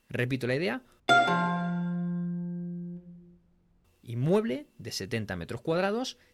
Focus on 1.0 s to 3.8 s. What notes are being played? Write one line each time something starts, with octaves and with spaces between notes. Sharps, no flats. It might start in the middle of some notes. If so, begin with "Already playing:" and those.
F5
F3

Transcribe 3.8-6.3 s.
inmueble de 70 metros cuadrados,